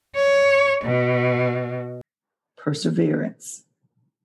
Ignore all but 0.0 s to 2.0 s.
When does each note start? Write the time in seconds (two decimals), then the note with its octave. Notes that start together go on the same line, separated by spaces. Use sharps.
0.16 C#5
0.84 B2